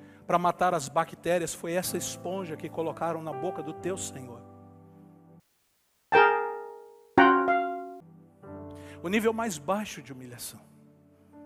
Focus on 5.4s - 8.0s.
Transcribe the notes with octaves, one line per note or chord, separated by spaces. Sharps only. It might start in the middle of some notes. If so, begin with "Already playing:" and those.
G#4 A#4 G5 A5
C#4 F4 F#4 F#5 G5 A#5
F5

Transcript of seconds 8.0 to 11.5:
O nível mais baixo de humilhação.